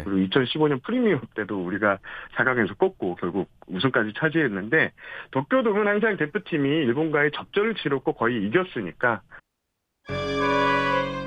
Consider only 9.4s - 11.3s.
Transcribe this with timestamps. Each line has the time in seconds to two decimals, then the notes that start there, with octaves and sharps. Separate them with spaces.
10.09 F#1 D5 D6 G#6
10.40 B4 C#5 B5
10.90 C5